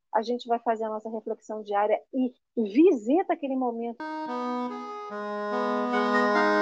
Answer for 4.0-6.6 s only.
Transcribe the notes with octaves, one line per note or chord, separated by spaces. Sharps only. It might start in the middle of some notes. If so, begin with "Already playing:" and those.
Already playing: D#4
B3
G#4
G#3
B3
G#3 F#5
D#5
D#4 F5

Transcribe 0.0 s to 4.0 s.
a gente vai fazer a nossa reflexão diária e visita aquele momento